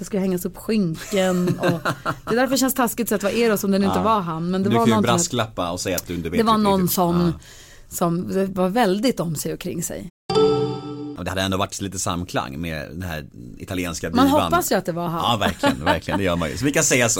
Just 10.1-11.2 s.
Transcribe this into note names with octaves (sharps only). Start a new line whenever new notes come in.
G4
D4 A4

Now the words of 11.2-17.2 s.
Och det hade ändå varit lite samklang med den här italienska Man divan. hoppas ju att det var han. Ja, verkligen, verkligen, det gör man ju. Så vi kan säga så.